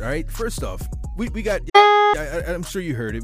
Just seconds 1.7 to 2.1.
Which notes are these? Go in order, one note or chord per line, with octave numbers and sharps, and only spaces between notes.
G#4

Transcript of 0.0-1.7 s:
All right. First off, we, we got.